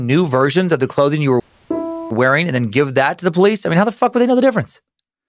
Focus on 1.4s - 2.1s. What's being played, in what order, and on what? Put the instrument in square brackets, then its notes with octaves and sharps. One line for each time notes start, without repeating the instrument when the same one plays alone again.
[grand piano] E4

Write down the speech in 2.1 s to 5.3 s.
wearing and then give that to the police? I mean, how the fuck would they know the difference?